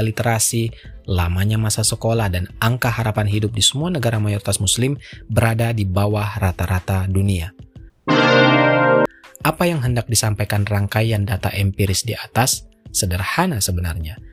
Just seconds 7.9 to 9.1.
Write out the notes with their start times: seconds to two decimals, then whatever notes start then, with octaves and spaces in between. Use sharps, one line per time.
8.07 C3 D#3 A#3 D4 C5
8.17 A#4
8.27 C5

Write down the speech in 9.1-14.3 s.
Apa yang hendak disampaikan rangkaian data empiris di atas sederhana sebenarnya.